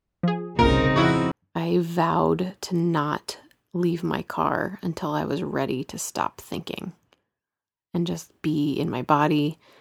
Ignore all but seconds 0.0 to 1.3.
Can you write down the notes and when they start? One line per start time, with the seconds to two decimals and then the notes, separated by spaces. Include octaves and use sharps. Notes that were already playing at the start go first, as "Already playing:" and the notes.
0.23 F3 G#4
0.59 G1 C2 A#2 C#3 C4 D#4 A#4
0.96 F2 E4 F#4